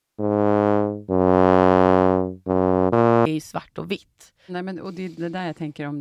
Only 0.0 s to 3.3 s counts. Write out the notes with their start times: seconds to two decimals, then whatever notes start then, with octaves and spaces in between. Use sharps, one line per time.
0.20 G#2
1.11 F#2
2.48 F#2
2.92 A#2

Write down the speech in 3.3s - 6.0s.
är svart och vitt. Nej, men, och det är det där jag tänker om